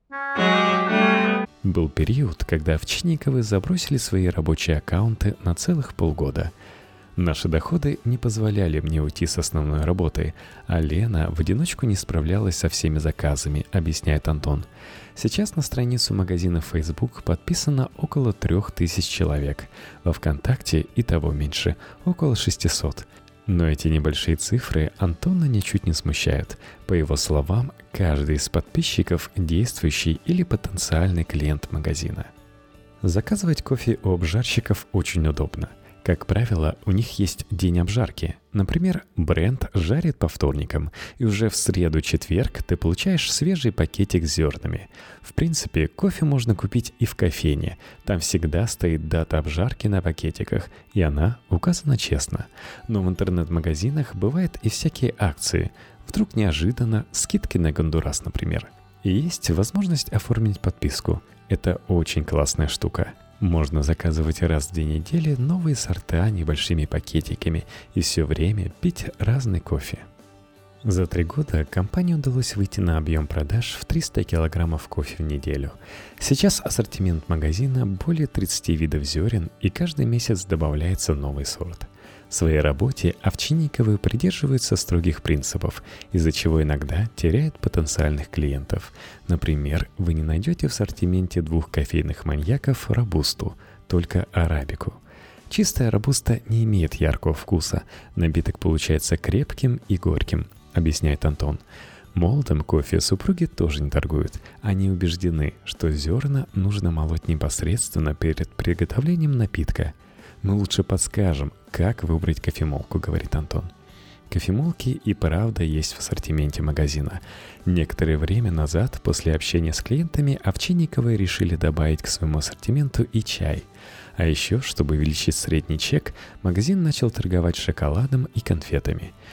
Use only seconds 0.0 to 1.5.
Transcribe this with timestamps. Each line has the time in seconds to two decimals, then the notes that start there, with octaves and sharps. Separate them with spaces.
0.12 C#4
0.36 F#3 G#3 F#4
0.54 G4
0.71 G4
0.88 G3 A3 D4
1.01 C#4
1.13 C4
1.26 B3